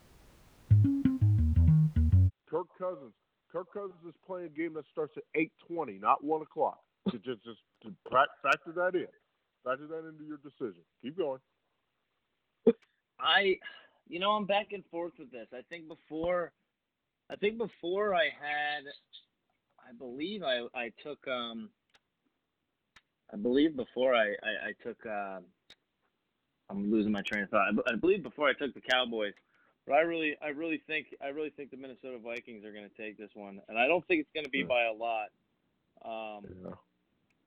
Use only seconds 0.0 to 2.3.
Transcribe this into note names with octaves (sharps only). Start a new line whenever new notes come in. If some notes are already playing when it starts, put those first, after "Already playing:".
G#2
C#4
C4
G#2
D#2
E2
D#3
D#2
F#2